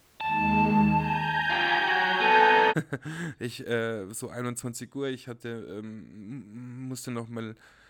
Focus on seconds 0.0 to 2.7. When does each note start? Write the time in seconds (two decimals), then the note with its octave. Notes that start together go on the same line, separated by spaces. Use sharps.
0.21 D#2 G#3 A5
0.88 G#5 A#5 G6
1.50 F4 G4
1.88 F#3 F#4
2.21 C2 B3 A4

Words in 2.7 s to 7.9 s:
ich, äh, so 21 Uhr, ich hatte, ähm, musste noch mal,